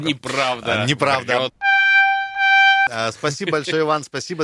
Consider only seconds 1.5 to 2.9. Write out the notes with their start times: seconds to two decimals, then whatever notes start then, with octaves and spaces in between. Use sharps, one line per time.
1.64 G5
2.37 G5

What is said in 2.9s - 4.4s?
А, Спасибо большое, Иван. Спасибо.